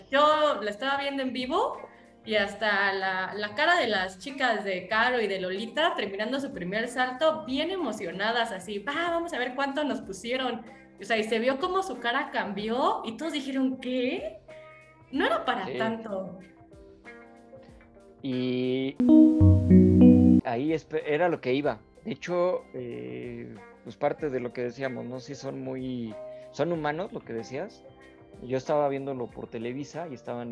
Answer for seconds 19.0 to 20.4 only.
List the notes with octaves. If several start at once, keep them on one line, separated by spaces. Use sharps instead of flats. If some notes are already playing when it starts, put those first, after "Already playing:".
Already playing: B3
D#4
F#2
F#3
B3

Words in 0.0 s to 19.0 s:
yo la estaba viendo en vivo y hasta la, cara de las chicas de Caro y de Lolita terminando su primer salto, bien emocionadas, así, va, vamos a ver cuánto nos pusieron. O sea, y se vio como su cara cambió y todos dijeron, ¿qué? No era para tanto. Y